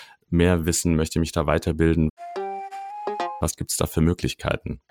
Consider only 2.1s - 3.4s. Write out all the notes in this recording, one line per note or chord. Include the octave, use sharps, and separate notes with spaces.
F5
G3 G5 G#5
G5
G#5
G#3
F3